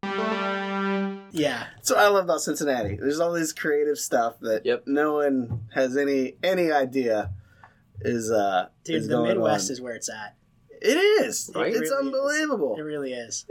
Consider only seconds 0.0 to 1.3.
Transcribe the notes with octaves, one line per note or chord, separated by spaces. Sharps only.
G3
A3
G3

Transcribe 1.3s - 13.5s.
Yeah, That's what I love about Cincinnati. There's all this creative stuff that Yep. no one has any any idea is uh dude, is the going Midwest on. is where it's at. It is. Right? It's It really is. unbelievable. It really is.